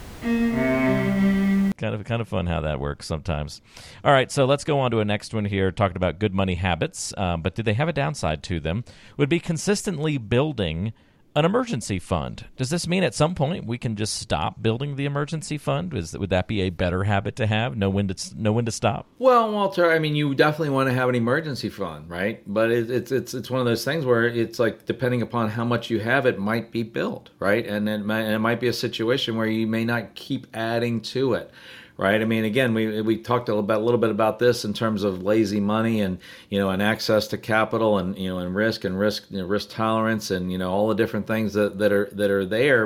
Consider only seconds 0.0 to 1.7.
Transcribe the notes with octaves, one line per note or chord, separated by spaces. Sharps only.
A#3
C3
G3
G3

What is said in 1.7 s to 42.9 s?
Kind of kind of fun how that works sometimes. All right, so let's go on to a next one here, talking about good money habits. Um, but do they have a downside to them? Would be consistently building an emergency fund. Does this mean at some point we can just stop building the emergency fund? Is would that be a better habit to have? Know when to know when to stop. Well, Walter, I mean, you definitely want to have an emergency fund, right? But it, it's it's it's one of those things where it's like depending upon how much you have, it might be built, right? And it might, and it might be a situation where you may not keep adding to it right? I mean, again, we we talked a little bit, a little bit about this in terms of lazy money and you know and access to capital and you know and risk and risk you know, risk tolerance and you know all the different things that, that are that are there.